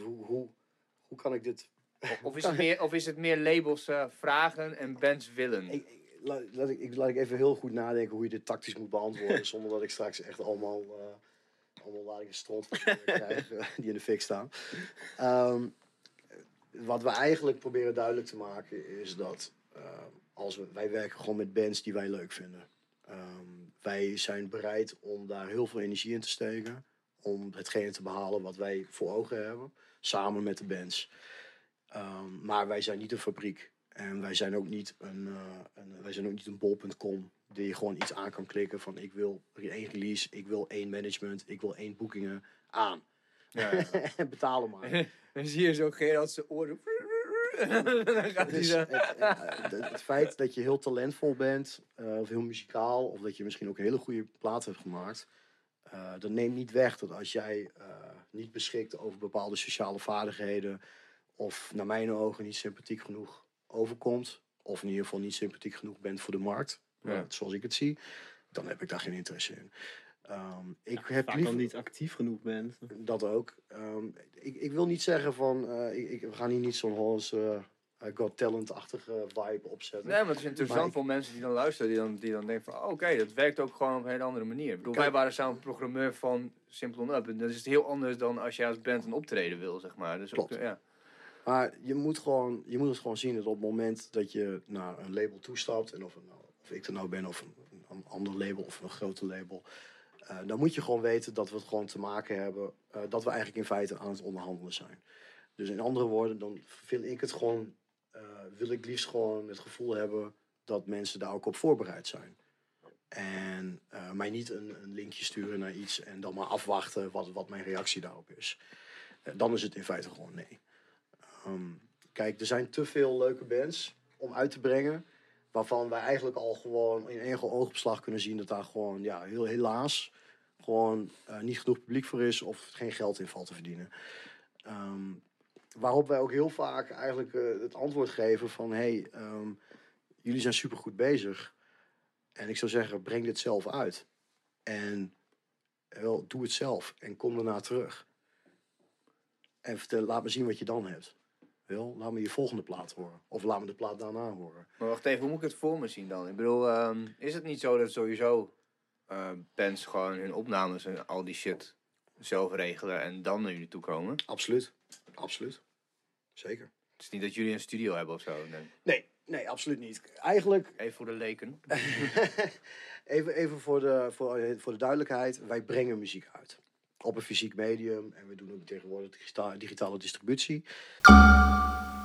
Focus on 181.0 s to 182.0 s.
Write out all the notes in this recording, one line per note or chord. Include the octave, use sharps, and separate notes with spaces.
C#2 F#5 D6 F6